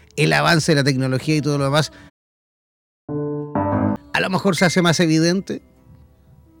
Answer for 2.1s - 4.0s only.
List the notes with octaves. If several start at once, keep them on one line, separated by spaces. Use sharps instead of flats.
D3
G2
G#1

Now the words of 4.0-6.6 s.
a lo mejor se hace más evidente?